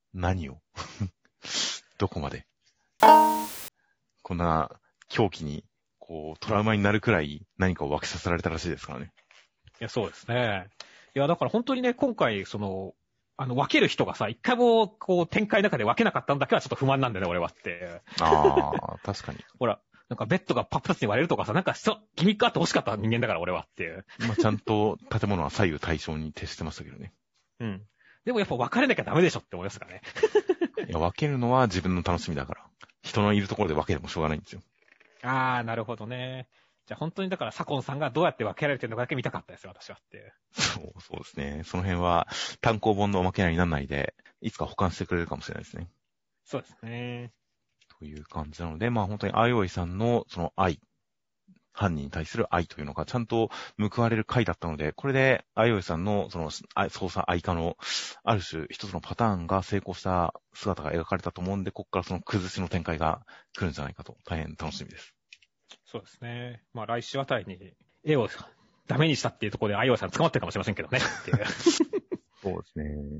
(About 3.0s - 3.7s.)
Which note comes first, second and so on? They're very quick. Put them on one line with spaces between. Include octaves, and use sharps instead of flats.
A3 E4 D#4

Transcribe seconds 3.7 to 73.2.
こんな狂気に、こう、トラウマになるくらい何かを分けさせられたらしいですからね。いや、そうですね。いや、だから本当にね、今回、その、あの、分ける人がさ、一回も、こう、展開の中で分けなかったんだけはちょっと不満なんだよね、俺はって。ああ、確かに。ほら、なんかベッドがパップツに割れるとかさ、なんかそう、ギミックあって欲しかった人間だから俺はっていう。まあ、ちゃんと建物は左右対称に徹してましたけどね。うん。でもやっぱ分かれなきゃダメでしょって思いますからね。いや、分けるのは自分の楽しみだから。人のいるところで分けてもしょうがないんですよ。ああ、なるほどね。じゃあ本当にだから左近さんがどうやって分けられてるのかだけ見たかったですよ、私はっていう。そう、そうですね。その辺は単行本のおまけにはならないで、いつか保管してくれるかもしれないですね。そうですね。という感じなので、まあ本当にあいおいさんのその愛、犯人に対する愛というのがちゃんと報われる回だったので、これであいおいさんのそのあ捜査愛化のある種一つのパターンが成功した姿が描かれたと思うんで、ここからその崩しの展開が来るんじゃないかと大変楽しみです。そうですね。まあ来週あたりに絵をダメにしたっていうところであいおいさん捕まってるかもしれませんけどね。っていう。そうですね。